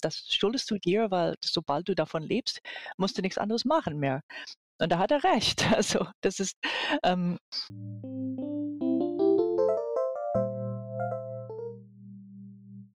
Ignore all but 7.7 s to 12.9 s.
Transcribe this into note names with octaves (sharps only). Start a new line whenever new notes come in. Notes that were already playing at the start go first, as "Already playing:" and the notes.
Already playing: A2 G3 D4
C4
C4
D4
C4 E4
D4 F4
E4 G4
F4 A4
A4 C5
E5
A#4 D5
C5 E5
D5 F5
A#2 G3 C5 E5
F5
C5 E5
A4
A#4